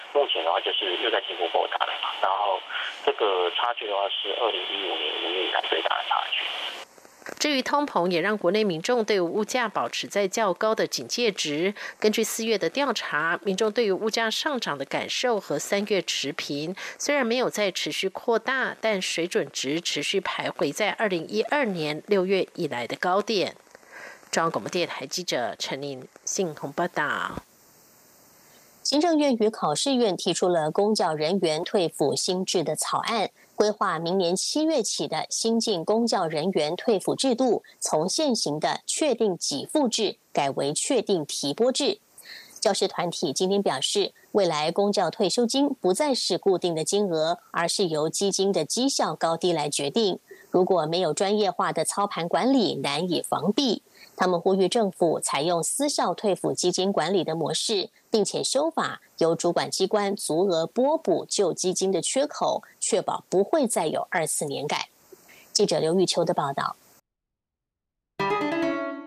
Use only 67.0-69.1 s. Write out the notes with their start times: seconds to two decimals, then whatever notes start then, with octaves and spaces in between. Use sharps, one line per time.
68.19 G3
68.30 G#4
68.41 D4
68.52 E4
68.62 C#4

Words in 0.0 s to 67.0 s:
目前的话就是又在进一步扩大了嘛。然后这个差距的话，是二零一五年五月以来最大的差距。至于通膨，也让国内民众对物价保持在较高的警戒值。根据四月的调查，民众对于物价上涨的感受和三月持平，虽然没有再持续扩大，但水准值持续徘徊在二零一二年六月以来的高点。中央广播电台记者陈琳信鸿报道。行政院与考试院提出了公教人员退抚新制的草案。规划明年七月起的新进公教人员退抚制度，从现行的确定给付制改为确定提拨制。教师团体今天表示，未来公教退休金不再是固定的金额，而是由基金的绩效高低来决定。如果没有专业化的操盘管理，难以防弊。他们呼吁政府采用私校退抚基金管理的模式，并且修法，由主管机关足额拨补旧基金的缺口，确保不会再有二次年改。记者刘玉秋的报道。